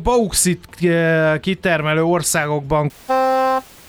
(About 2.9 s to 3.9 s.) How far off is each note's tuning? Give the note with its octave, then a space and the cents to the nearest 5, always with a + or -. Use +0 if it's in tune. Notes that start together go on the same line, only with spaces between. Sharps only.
C4 +0 C5 +0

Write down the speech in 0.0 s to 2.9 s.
bauxit eh, kitermelő országokban